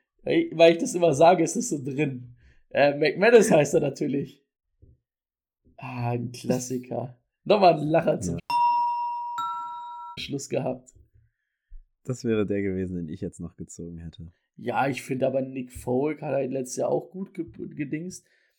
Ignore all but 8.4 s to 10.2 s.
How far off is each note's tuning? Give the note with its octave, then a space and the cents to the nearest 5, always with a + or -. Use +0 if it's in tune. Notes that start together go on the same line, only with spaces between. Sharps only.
A#5 +45
E6 +30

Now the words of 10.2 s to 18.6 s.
Schluss gehabt. Das wäre der gewesen, den ich jetzt noch gezogen hätte. Ja, ich finde aber Nick Folk hat halt letztes Jahr auch gut ge gedingst.